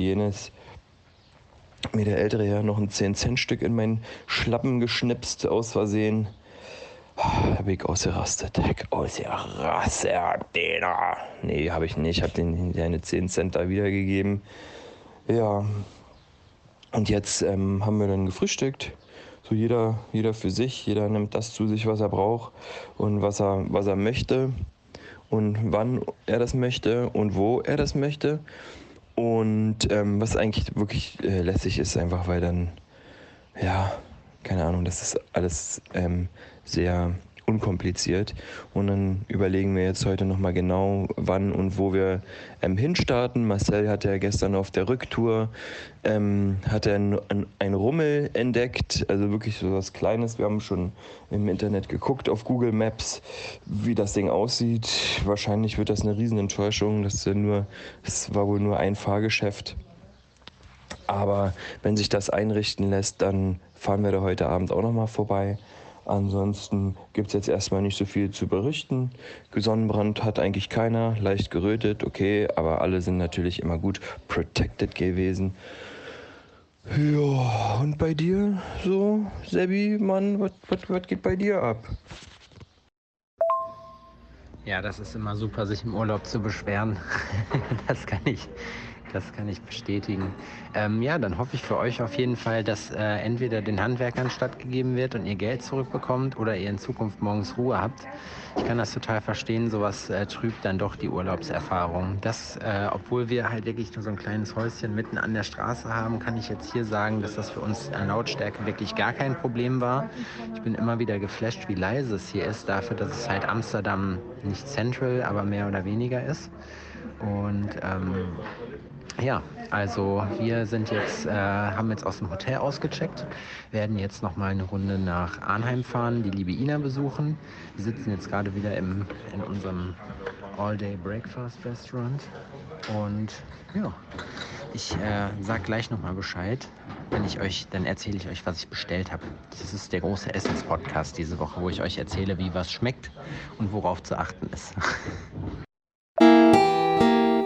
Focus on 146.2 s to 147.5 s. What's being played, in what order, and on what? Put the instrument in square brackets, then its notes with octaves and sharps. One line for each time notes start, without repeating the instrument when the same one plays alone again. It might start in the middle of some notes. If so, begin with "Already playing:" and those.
Already playing: [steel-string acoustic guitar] A#3 E4 G#4
E3 G4
A#3 E4